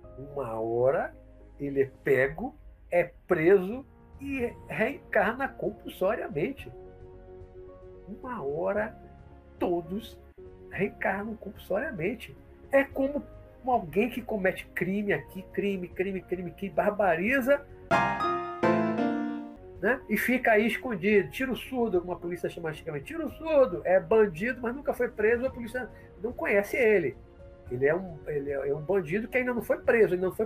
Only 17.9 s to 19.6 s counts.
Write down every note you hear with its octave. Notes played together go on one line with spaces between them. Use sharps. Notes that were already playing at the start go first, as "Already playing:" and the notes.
C2 F5 G#5 A#5 C6 D6
F4 D#6
A2 E3 E4 F4 C5 A5
A#3 D4